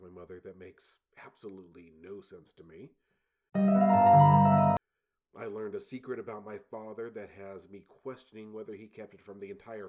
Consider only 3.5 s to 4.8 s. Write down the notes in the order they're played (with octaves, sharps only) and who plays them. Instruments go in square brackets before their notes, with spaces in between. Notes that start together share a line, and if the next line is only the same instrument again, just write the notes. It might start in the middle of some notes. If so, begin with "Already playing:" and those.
[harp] G3 D#5
E5
B3
F5
G2 A5 A#5
A#5
D3
B5
G3 A#5
E5
B3
D#5